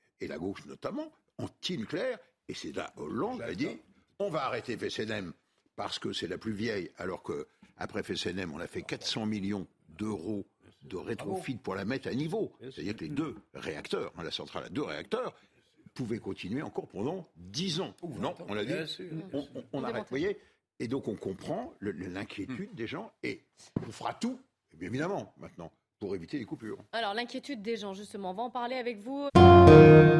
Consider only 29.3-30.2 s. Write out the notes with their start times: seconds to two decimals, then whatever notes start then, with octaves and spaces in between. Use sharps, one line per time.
29.35 F#2 F4
29.67 D#3